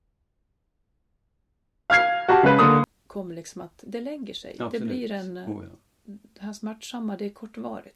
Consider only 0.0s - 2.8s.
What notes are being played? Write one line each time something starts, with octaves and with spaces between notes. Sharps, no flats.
F5 F6 G#6 C7
F#4 G4 A5
C#3 G#3 B4
D3 A#3 D#6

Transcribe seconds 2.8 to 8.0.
kommer liksom att det lägger sig. Absolut. Det blir en... Oh, ja. Det här smärtsamma, det är kortvarigt.